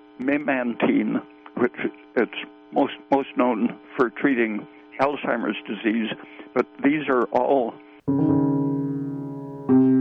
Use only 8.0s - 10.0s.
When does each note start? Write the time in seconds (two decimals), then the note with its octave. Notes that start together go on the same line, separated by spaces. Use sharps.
8.08 C#3
8.18 D#3
8.29 C#3
9.69 C3